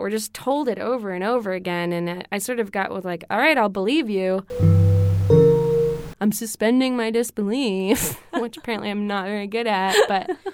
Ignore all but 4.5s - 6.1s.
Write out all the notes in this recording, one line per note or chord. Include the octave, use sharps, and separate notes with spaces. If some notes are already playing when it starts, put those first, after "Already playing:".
Already playing: B4
G2 E3
C#3 E3 A#4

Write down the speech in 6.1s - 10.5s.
I'm suspending my disbelief, which apparently I'm not very good at, but